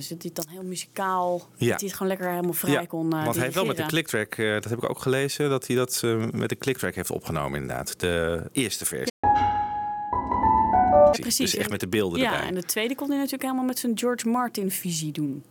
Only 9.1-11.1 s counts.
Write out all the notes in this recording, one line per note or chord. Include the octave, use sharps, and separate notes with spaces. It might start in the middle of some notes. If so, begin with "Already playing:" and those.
G#5
B5
B5
A5
F#5
D5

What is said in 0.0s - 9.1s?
Dus dat hij het dan heel muzikaal, Ja. dat hij het gewoon lekker helemaal vrij kon eh want hij heeft wel met de clicktrack, eh, dat heb ik ook gelezen, dat hij dat met de clicktrack heeft opgenomen inderdaad. De eerste versie.